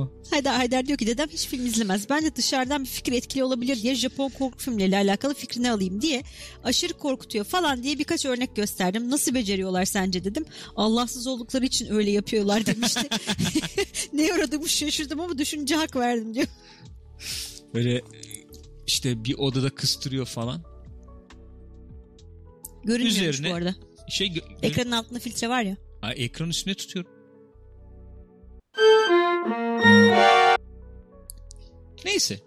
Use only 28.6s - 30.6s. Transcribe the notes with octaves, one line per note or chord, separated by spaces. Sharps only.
A4 G6
F4
A#3
G#2 A#4 A#6
F#4 A#4 D5 F5 G5